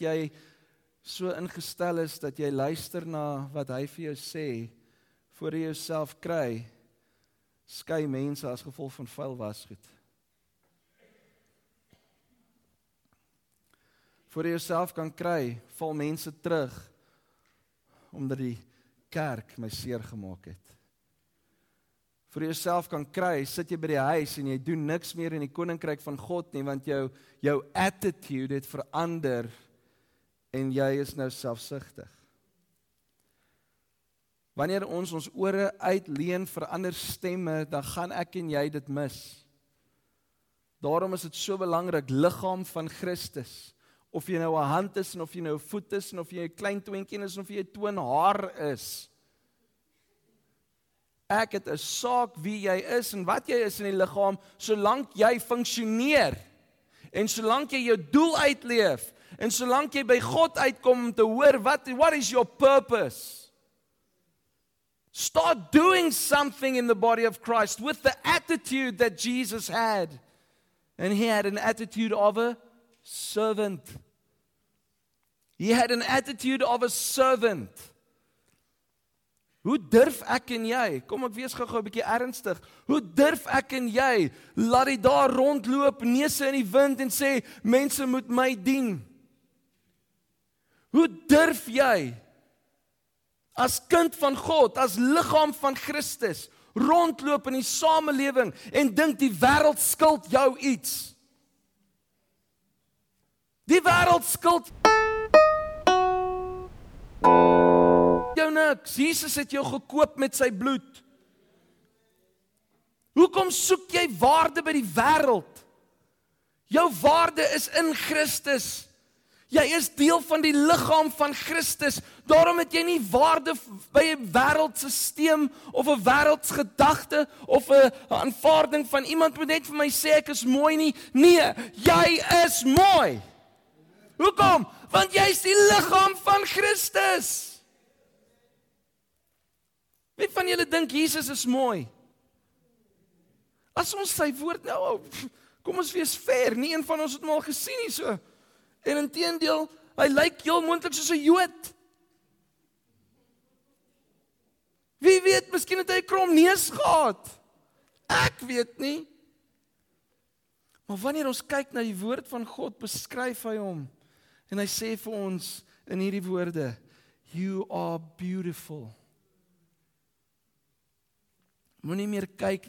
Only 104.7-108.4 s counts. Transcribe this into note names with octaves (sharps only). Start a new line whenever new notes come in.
A4
D#5
F#4
F2 B4 F#5 A5